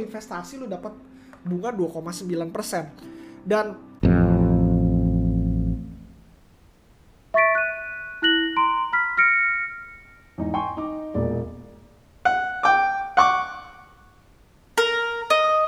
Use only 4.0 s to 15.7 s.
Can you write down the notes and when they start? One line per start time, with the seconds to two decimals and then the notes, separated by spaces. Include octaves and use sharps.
4.03 A1 F2
7.34 E5 C#6 A6 B6 D7
7.55 F#6 D#7
8.22 E4 F#6 A#6 F#7
8.56 A#5 C6 D7
8.93 B5 F6 B6
9.17 F6 A#6 C#7 D7
10.38 E2 G#2 D#4
10.54 G5 G#5 C6 C#6
10.77 D#4 D6
11.14 E1 A#2 G#3 D5
12.25 F#5
12.63 G5 D6
13.17 F#5 C#6 D6
14.78 A#4
15.30 D#5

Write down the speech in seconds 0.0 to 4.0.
investasi lu dapat bunga 2,9 persen. Dan